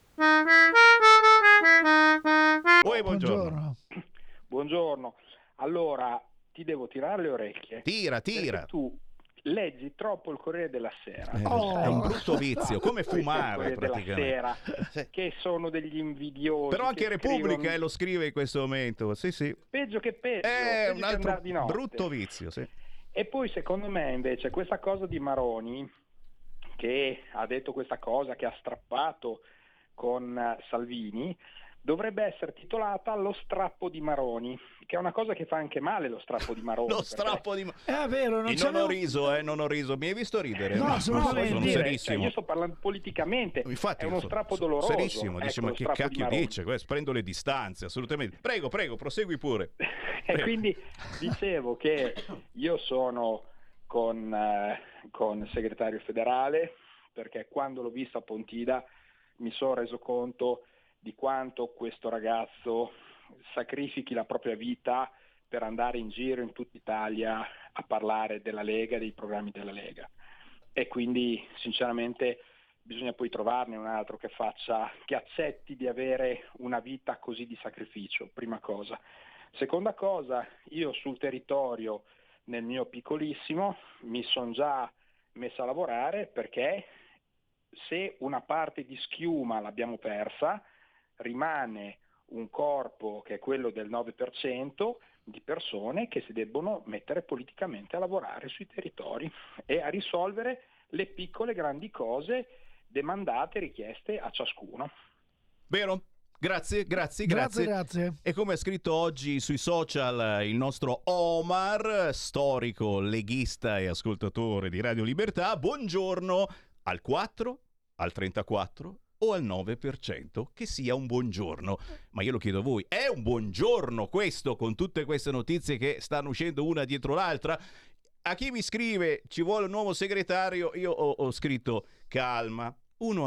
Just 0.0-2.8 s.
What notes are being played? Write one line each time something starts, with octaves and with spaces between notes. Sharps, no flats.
D#4
E4
A#4
A4
A4
G#4
E4
D#4
D#4
F4